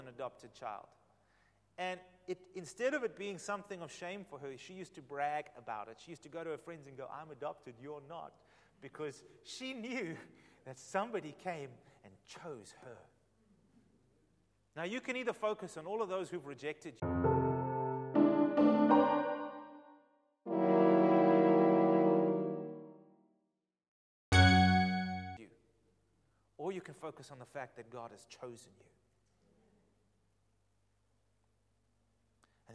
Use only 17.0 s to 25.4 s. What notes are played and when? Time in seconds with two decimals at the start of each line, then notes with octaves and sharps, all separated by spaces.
17.02 F2
17.24 C3 A4
18.14 G#3 D4 E4
18.57 A3 C4 D4
18.89 D4 B4 C#5 G5 A#5 C6
20.48 D#3 F#3 G3 A#3 E4
24.32 F#2 F#5 G#6 C#7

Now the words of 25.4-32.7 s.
you, or you can focus on the fact that God has chosen you. And